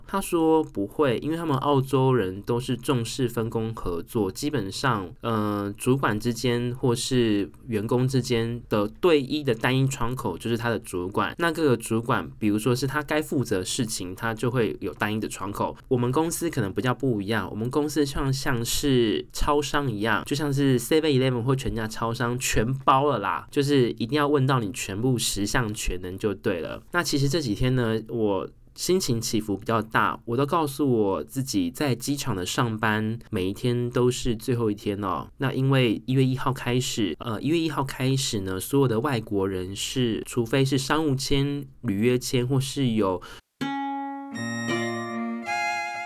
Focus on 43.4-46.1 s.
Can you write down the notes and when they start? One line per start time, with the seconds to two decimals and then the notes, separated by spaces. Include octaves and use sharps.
43.61 C#4
44.32 A#2 A#6
44.68 F4 D5 D#5
45.12 A#3
45.44 F5 G#5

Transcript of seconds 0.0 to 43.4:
他说不会，因为他们澳洲人都是重视分工合作，基本上，嗯、呃，主管之间或是是员工之间的对一的单一窗口，就是他的主管。那个主管，比如说是他该负责的事情，他就会有单一的窗口。我们公司可能比较不一样，我们公司像像是超商一样，就像是 Seven Eleven 或全家超商全包了啦，就是一定要问到你全部十项全能就对了。那其实这几天呢，我。心情起伏比较大，我都告诉我自己，在机场的上班每一天都是最后一天哦。那因为一月一号开始，呃，一月一号开始呢，所有的外国人是，除非是商务签、旅约签或是有